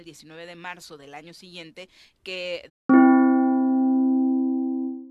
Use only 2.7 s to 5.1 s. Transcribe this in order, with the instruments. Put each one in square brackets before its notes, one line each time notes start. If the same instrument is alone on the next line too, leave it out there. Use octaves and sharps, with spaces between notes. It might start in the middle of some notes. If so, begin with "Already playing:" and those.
[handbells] C4 E4